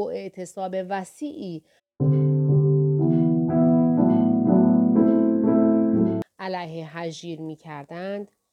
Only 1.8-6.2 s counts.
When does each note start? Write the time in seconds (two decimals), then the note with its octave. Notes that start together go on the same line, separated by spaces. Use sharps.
2.00 D3 G3 C4
2.48 D3 G3 C4
2.98 E3 B3 E4
3.48 E3 B3 E4
3.97 A2 F#3 B3 D4
4.45 A2 F#3 B3 D4
4.95 A3 C4 E4
5.43 A3 C4 E4
5.93 A2 F#3 A3